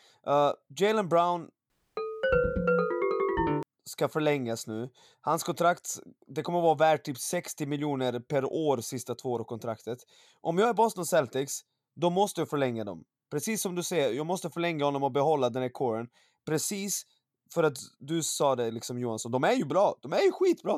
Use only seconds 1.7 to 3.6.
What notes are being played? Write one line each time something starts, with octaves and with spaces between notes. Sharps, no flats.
A4
C5
E3 B4
E3
F3
B4
A4
F4
G4
A4
G4
F4
E3 E4
D3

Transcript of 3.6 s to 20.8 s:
ska förlängas nu. Hans kontrakt, det kommer att vara värt typ 60 miljoner per år sista två år kontraktet. Om jag är Boston Celtics, då måste jag förlänga dem. Precis som du säger, jag måste förlänga honom och behålla den här coren. Precis för att du sa det liksom Johansson, de är ju bra, de är ju skitbra,